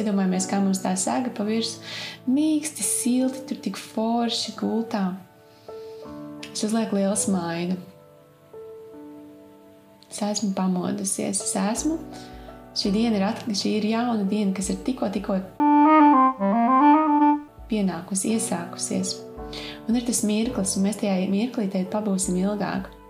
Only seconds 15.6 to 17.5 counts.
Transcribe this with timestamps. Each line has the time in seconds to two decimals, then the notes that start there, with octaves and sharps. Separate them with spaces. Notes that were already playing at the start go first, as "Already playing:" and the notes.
Already playing: D4
15.86 D#4
16.00 D4
16.13 C4
16.40 G3
16.53 A#3
16.68 C4
16.80 D4
16.94 D#4
17.07 D4
17.21 D4